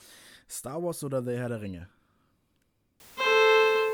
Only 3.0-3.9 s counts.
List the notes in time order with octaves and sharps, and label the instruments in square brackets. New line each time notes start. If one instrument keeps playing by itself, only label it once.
[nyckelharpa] A4 C5